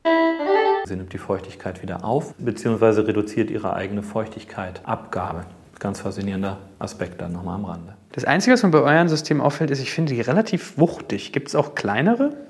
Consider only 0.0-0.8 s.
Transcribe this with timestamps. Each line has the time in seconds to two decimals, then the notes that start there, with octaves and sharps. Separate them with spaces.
0.05 E4
0.39 D4
0.47 G4
0.55 A4
0.65 G4